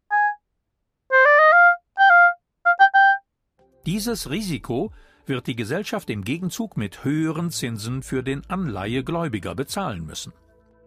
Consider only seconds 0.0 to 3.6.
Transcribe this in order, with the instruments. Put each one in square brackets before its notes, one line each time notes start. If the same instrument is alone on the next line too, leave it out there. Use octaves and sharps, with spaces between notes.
[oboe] G#5
C5
D5
D#5
F5
G5
F5
F5
G5
G5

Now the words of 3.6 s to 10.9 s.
Dieses Risiko wird die Gesellschaft im Gegenzug mit höheren Zinsen für den Anleihegläubiger bezahlen müssen.